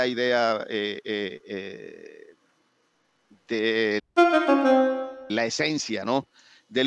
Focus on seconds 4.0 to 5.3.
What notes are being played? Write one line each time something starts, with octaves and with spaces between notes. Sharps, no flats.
F4
D#4
C#4
C4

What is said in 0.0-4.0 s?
idea eh, de